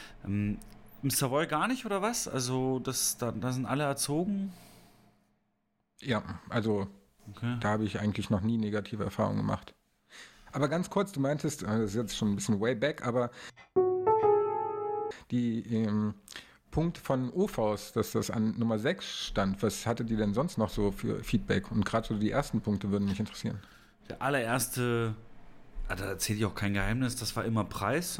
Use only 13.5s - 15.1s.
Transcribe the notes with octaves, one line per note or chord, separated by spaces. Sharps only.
F#4
A4
G#4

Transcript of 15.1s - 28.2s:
die ähm, Punkt von OVs, dass das an Nummer 6 stand, was hatte die denn sonst noch so für Feedback? Und gerade so die ersten Punkte würden mich interessieren. Der allererste, ah, da erzähle ich auch kein Geheimnis, das war immer Preis.